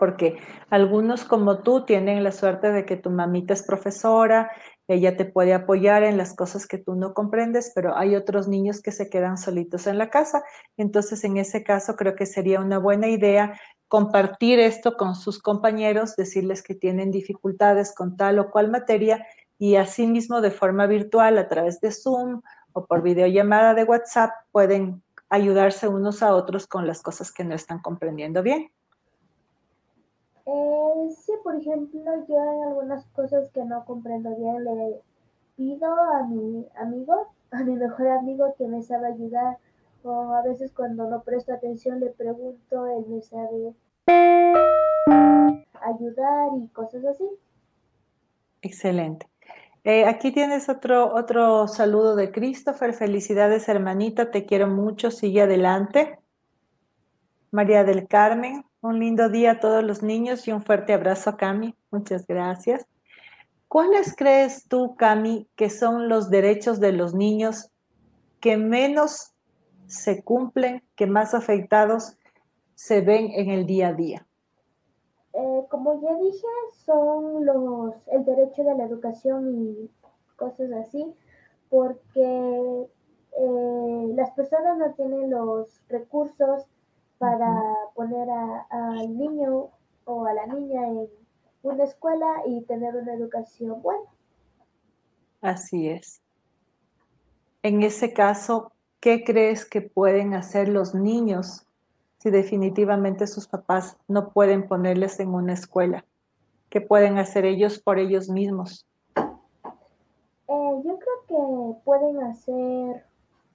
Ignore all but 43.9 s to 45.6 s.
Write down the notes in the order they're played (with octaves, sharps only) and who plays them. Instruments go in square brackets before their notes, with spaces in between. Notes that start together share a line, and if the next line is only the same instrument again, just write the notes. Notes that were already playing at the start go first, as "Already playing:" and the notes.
[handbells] F4 F5 D7
D#5 E6
[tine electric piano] D4 G5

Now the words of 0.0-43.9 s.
Porque algunos como tú tienen la suerte de que tu mamita es profesora, ella te puede apoyar en las cosas que tú no comprendes, pero hay otros niños que se quedan solitos en la casa. Entonces, en ese caso, creo que sería una buena idea compartir esto con sus compañeros, decirles que tienen dificultades con tal o cual materia y asimismo de forma virtual a través de Zoom o por videollamada de WhatsApp pueden ayudarse unos a otros con las cosas que no están comprendiendo bien. Eh, sí, por ejemplo, yo en algunas cosas que no comprendo bien le pido a mi amigo, a mi mejor amigo que me sabe ayudar a veces cuando no presto atención le pregunto, él me sabe